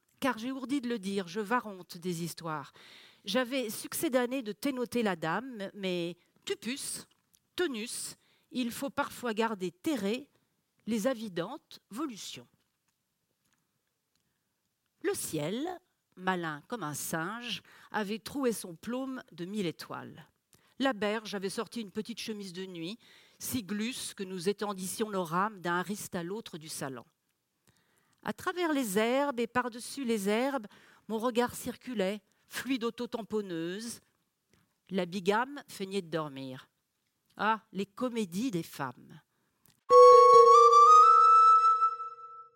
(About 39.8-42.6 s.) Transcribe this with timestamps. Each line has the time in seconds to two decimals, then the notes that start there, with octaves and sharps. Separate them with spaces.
39.90 B4 C#6
40.12 A#4
40.33 A#4
40.55 D6
40.72 D6
40.87 D#6
41.03 E6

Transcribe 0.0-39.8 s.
car j'ai ourdi de le dire, je varonte des histoires. J'avais succès d'année de ténoter la dame, mais tupus, tenus, il faut parfois garder terré les avidantes volutions. Le ciel, malin comme un singe, avait troué son plaume de mille étoiles. La berge avait sorti une petite chemise de nuit, si glusse que nous étendissions nos rames d'un riste à l'autre du salon. À travers les herbes et par-dessus les herbes, mon regard circulait, fluide auto-tamponneuse. La bigame feignait de dormir. Ah, les comédies des femmes.